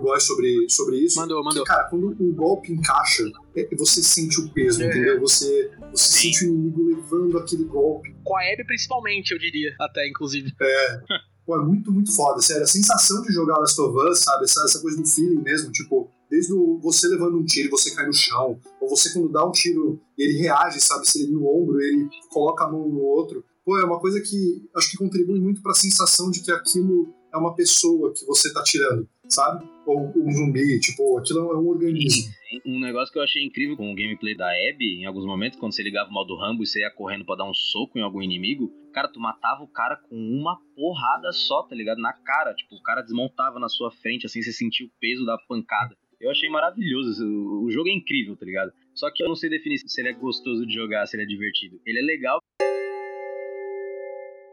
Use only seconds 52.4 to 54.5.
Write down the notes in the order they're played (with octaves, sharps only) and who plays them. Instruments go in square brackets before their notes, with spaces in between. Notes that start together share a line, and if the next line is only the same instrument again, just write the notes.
[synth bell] G4 C5 C#5 G#5 A6 C7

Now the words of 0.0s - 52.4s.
Góis sobre, sobre isso. Mandou, mandou. Que, cara, quando o golpe encaixa, é, você sente o peso, É. entendeu? Você, você sente o inimigo levando aquele golpe. Com a Abby principalmente, eu diria. Até, inclusive. Pô, é muito, muito foda, sério. A sensação de jogar Last of Us, sabe? Essa, essa coisa do feeling mesmo, tipo, desde o, você levando um tiro e você cai no chão, ou você quando dá um tiro e ele reage, sabe? Se ele no ombro, ele coloca a mão no outro. Pô, é uma coisa que acho que contribui muito pra sensação de que aquilo é uma pessoa que você tá tirando, sabe? Ou um zumbi, tipo, aquilo é um organismo. Um negócio que eu achei incrível com o gameplay da Abby, em alguns momentos, quando você ligava o modo Rambo e você ia correndo pra dar um soco em algum inimigo, cara, tu matava o cara com uma porrada só, tá ligado? Na cara. Tipo, o cara desmontava na sua frente, assim, você sentia o peso da pancada. Eu achei maravilhoso. O, o jogo é incrível, tá ligado? Só que eu não sei definir se ele é gostoso de jogar, se ele é divertido. Ele é legal